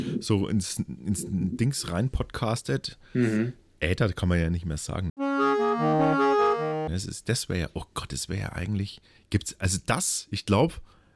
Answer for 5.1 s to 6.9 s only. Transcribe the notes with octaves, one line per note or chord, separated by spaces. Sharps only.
C#4
G#4
A#3
D#3
C#4
G#4
A#3
D#3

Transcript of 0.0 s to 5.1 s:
so ins, ins Dings rein podcastet. Mhm. Äther kann man ja nicht mehr sagen.